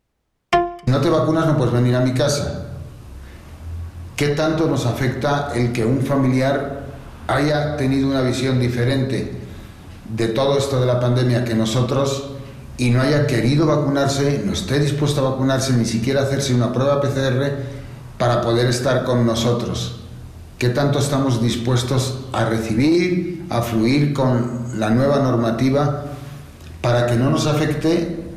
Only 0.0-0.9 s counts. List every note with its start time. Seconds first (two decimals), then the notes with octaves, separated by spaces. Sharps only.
0.53 F4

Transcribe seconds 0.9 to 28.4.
no te vacunas no puedes venir a mi casa. ¿Qué tanto nos afecta el que un familiar haya tenido una visión diferente de todo esto de la pandemia que nosotros y no haya querido vacunarse, no esté dispuesto a vacunarse, ni siquiera hacerse una prueba PCR para poder estar con nosotros. ¿Qué tanto estamos dispuestos a recibir, a fluir con la nueva normativa para que no nos afecte